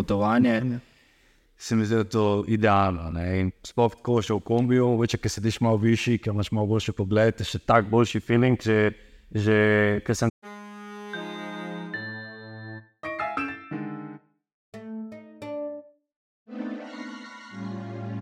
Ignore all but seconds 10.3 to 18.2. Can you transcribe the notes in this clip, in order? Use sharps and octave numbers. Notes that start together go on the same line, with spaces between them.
G#3
F3 D#4 G6
A2 A6
D#5 C#6 A#6 D7
E5 F5 G#5 E6 A6 C7
C#4 E6 G6 D7 E7
A6
D3 D#3 G#3
A3
D#4
D4
A3 B3 C4 D4 D#4 A4
B5 C#6 F6 F#6 A#6 C7
A2 G3 C#4 F4